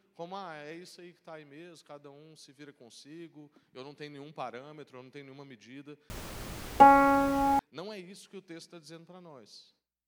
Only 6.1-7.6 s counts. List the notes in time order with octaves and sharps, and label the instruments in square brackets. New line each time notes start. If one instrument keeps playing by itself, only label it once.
[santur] C#4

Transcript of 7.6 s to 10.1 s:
Não é isso que o texto está dizendo para nós.